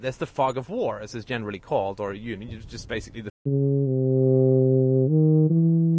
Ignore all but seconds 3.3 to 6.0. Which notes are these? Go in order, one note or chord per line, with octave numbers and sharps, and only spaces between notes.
C#3
C3
D#3
E3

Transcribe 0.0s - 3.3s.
That's the fog of war, as is generally called, or you know, just basically the